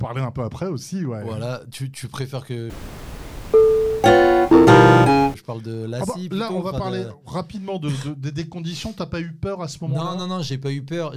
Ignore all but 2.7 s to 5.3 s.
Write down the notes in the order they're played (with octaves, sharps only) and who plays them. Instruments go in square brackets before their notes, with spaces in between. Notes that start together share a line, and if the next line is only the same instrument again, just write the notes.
[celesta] A4
[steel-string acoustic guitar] B3 F4 C#5 [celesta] G5
[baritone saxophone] F2 [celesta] E4 A#4
[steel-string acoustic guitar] B2 D#3 G3 [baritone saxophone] F3
[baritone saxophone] C#3 [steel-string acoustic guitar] G#5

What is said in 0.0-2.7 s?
parler un peu après aussi, ouais. voilà, tu, tu préfères que